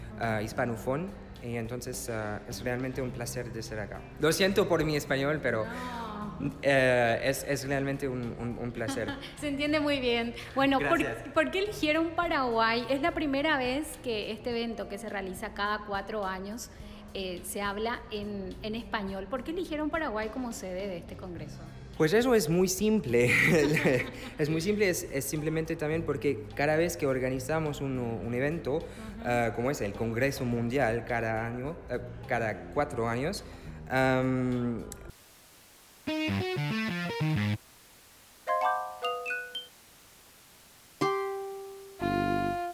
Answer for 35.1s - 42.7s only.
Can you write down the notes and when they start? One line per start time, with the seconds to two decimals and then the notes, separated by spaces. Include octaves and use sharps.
36.08 D#4
36.28 G2
36.40 F#4
36.57 D3
36.71 A3
36.89 F3
37.10 A#4
37.21 D#3
37.36 G#2
38.47 C5 D#5 F5 C6 G#6
38.61 F#5 A5 B5 D6 G6
39.02 B4 F5 D#6 F7
39.26 F#6 D#7 E7
39.55 G7
41.01 G4 C6
42.01 G1 F4